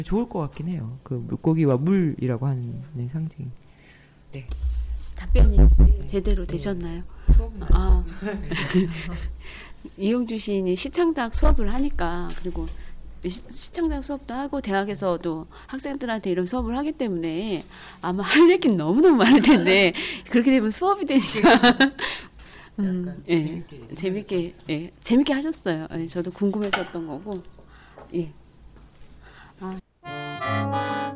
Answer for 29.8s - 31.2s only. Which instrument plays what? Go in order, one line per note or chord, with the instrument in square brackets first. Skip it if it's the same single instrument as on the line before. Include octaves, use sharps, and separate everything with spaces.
[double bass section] D3 [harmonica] F4
[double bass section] G#2 C#4 [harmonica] F4 G4 E5
[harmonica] D3 B3 G#5